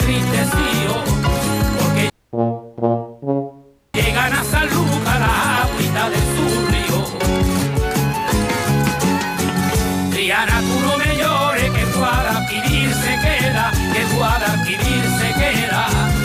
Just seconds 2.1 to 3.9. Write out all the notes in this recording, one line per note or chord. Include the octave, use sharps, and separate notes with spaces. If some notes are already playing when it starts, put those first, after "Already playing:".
A#2
A#2
C#3